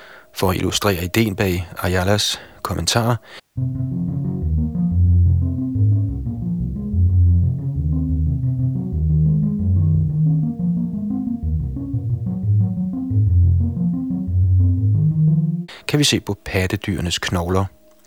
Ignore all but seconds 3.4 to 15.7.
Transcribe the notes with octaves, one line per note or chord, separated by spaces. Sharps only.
C3
C3
F3
C#3
F#3
D#2
A#3
F3
F2
F2
C3
C4
C4
G#2
C#4
C2
A#2
F3
C2
G#3
F2
F2
F3
C3
C#3
D#2
C4
D#2
C3
C3
C3
F#3
D#2
D#3
G#3
G#3
F#2
D#3
C2
D#3
C#4
A#3
F3
A#3
G#3
C4
A#3
D#2
C2
C#4
A#2
A#2
F#3
G#2
F#3
F#3
C4
G#2
F2
C3
A#3
F3
C4
F#3
F#2
F#2
C4
G#2
D#3
D#3
F3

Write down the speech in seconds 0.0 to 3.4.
For at illustrere ideen bag Ayalas kommentar,